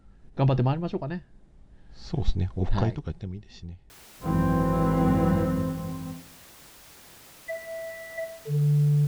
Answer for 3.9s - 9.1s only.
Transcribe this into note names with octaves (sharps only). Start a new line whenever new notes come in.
G#1 F#2 E3 C4
E5
D3